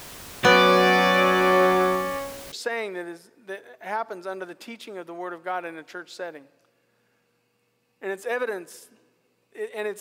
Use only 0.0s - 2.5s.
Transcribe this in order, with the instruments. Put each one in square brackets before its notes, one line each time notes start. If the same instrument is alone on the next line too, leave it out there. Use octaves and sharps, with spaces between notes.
[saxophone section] F#3 [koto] B3 [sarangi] C#4 [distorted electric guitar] D5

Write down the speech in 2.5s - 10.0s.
saying that, is, that happens under the teaching of the Word of God in a church setting. And it's evidence, and it's